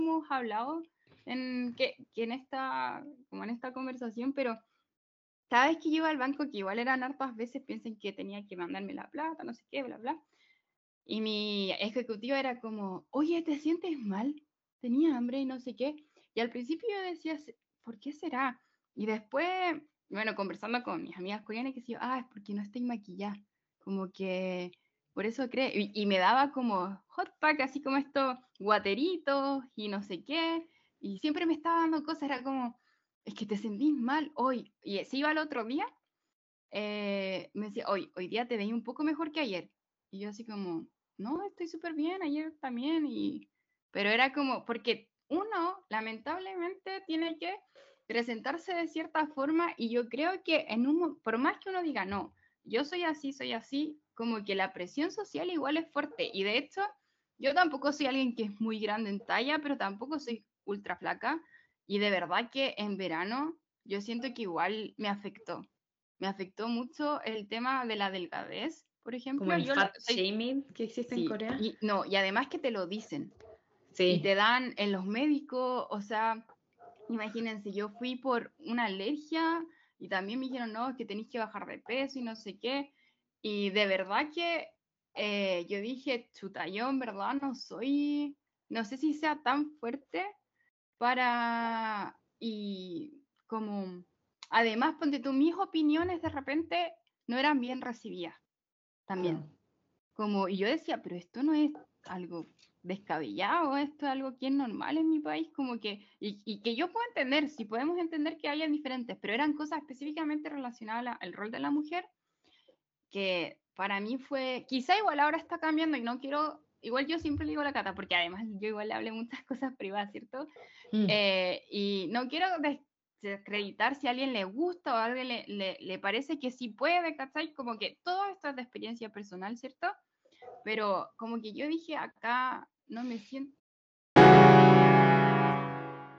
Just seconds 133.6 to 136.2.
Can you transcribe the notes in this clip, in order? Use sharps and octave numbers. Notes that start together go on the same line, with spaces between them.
C#3 E3 G3 F#4 G#4